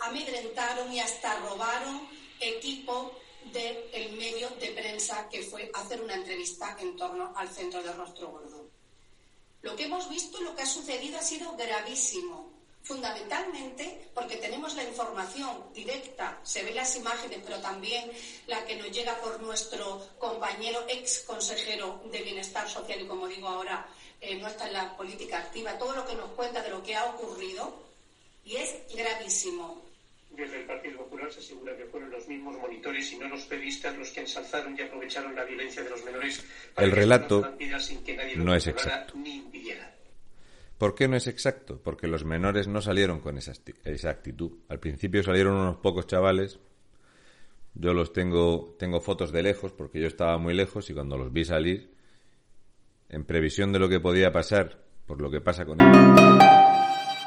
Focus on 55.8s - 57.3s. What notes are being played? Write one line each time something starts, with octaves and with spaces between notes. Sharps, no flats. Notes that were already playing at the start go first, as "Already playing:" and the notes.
Already playing: C3 G3 C#4 F4
D#5
D#5
G5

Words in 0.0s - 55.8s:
amedrentaron y hasta robaron equipo del medio de prensa que fue hacer una entrevista en torno al centro del rostro gordo. Lo que hemos visto, lo que ha sucedido ha sido gravísimo fundamentalmente porque tenemos la información directa, se ven las imágenes, pero también la que nos llega por nuestro compañero ex consejero de Bienestar Social y, como digo ahora, eh, no está en la política activa, todo lo que nos cuenta de lo que ha ocurrido y es gravísimo. Desde el Partido Popular se asegura que fueron los mismos monitores y no los periodistas los que ensalzaron y aprovecharon la violencia de los menores. el relato no es exacto. Ni ¿Por qué no es exacto? Porque los menores no salieron con esa, esa actitud. Al principio salieron unos pocos chavales. Yo los tengo, tengo fotos de lejos porque yo estaba muy lejos y cuando los vi salir, en previsión de lo que podía pasar, por lo que pasa con